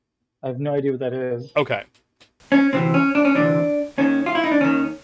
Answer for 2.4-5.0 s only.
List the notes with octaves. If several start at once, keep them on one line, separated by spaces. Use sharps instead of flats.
C#4
D2 C3 E3 C4
C#4
D4
C#4
D2 C3 E3 D4
D#2 D#3 C#4
F4
E4
D#4
D4
D#2 D#3 C#4